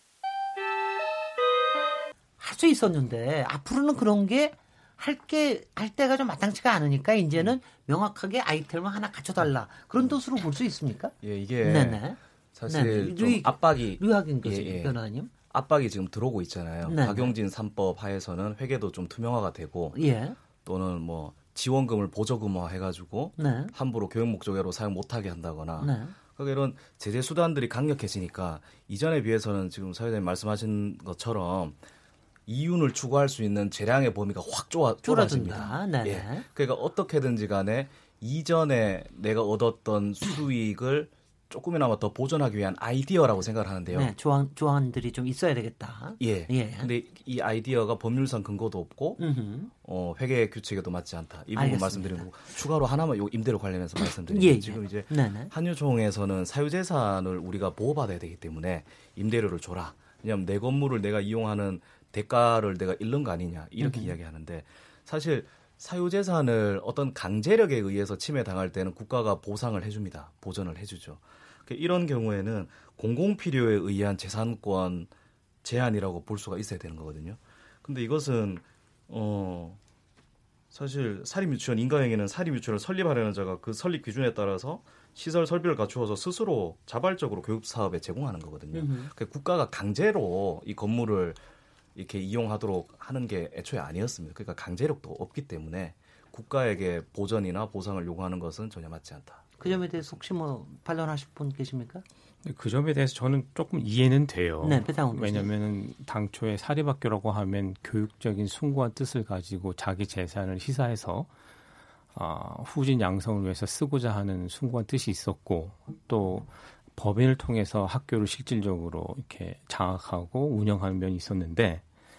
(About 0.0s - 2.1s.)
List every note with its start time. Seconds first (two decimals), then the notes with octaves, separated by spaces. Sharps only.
0.24 G5
0.57 G4 A5 E6
0.99 D#5
1.38 B4 C5 D#5 D#6 G6
1.75 D4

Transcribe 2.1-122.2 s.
할 수 있었는데 앞으로는 그런 게 할 게할 때가 좀 마땅치가 않으니까 이제는 명확하게 아이템을 하나 갖춰달라 그런 뜻으로 볼 수 있습니까? 예, 이게 네네. 사실 네. 좀 압박이 류학인 교수 예, 예. 변호사님 압박이 지금 들어오고 있잖아요. 네. 박용진 3법 하에서는 회계도 좀 투명화가 되고 예. 또는 뭐 지원금을 보조금화 해가지고 네. 함부로 교육 목적으로 사용 못하게 한다거나 네. 그러니까 이런 제재 수단들이 강력해지니까 이전에 비해서는 지금 사회자님 말씀하신 것처럼 이윤을 추구할 수 있는 재량의 범위가 확 좁아, 좁아집니다. 네. 예. 그러니까 어떻게든지 간에 이전에 내가 얻었던 수익을 조금이나마 더 보존하기 위한 아이디어라고 생각을 하는데요. 네, 조항 조항들이 좀 있어야 되겠다. 예. 예. 근데 이 아이디어가 법률상 근거도 없고 어, 회계 규칙에도 맞지 않다. 이 부분 말씀드리는 거고 추가로 하나만 요 임대료 관련해서 말씀드리면 예, 예. 지금 이제 네네. 한유총에서는 사유재산을 우리가 보호받아야 되기 때문에 임대료를 줘라. 왜냐하면 내 건물을 내가 이용하는 대가를 내가 잃는 거 아니냐 이렇게 음흠. 이야기하는데 사실 사유재산을 어떤 강제력에 의해서 침해당할 때는 국가가 보상을 해줍니다. 보전을 해주죠. 그 이런 경우에는 공공 필요에 의한 재산권 제한이라고 볼 수가 있어야 되는 거거든요. 근데 이것은 어 사실 사립유치원 인가행위는 사립유치원을 설립하려는 자가 그 설립 기준에 따라서 시설 설비를 갖추어서 스스로 자발적으로 교육 사업에 제공하는 거거든요. 그 국가가 강제로 이 건물을 이렇게 이용하도록 하는 게 애초에 아니었습니다. 그러니까 강제력도 없기 때문에 국가에게 보전이나 보상을 요구하는 것은 전혀 맞지 않다. 그 점에 대해서 혹시 뭐 반론하실 분 계십니까? 그 점에 대해서 저는 조금 이해는 돼요. 네, 왜냐하면 당초에 사립학교라고 하면 교육적인 숭고한 뜻을 가지고 자기 재산을 희사해서 어, 후진 양성을 위해서 쓰고자 하는 숭고한 뜻이 있었고 또 법인을 통해서 학교를 실질적으로 이렇게 장악하고 운영하는 면이 있었는데